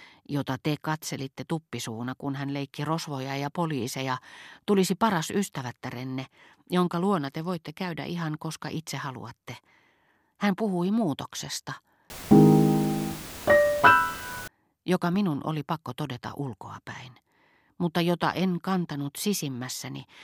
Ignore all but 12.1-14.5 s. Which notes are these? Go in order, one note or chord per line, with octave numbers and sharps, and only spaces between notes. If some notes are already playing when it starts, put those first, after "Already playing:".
D#3 G#3 C4 D#4 E4
D5 A#6
B5 E6 F#6 G6 E7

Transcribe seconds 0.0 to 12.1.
jota te katselitte tuppisuuna, kun hän leikki rosvoja ja poliiseja, tulisi paras ystävättärenne, jonka luona te voitte käydä ihan koska itse haluatte. Hän puhui muutoksesta,